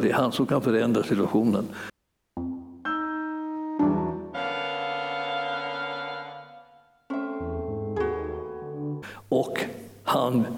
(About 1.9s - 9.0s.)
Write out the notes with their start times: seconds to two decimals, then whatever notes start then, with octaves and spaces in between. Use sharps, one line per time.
2.37 F2
2.85 D#4 E6 G6
3.79 E2 E3 F#3 G3 D4 D5 A5
4.35 D3 A#3 B3 C#4 F5
7.10 A3 C4 C#4 C5 E5
7.40 E2
7.68 G#2
7.96 D#2 B3 F#4 G#4
8.62 D3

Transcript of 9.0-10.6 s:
Och han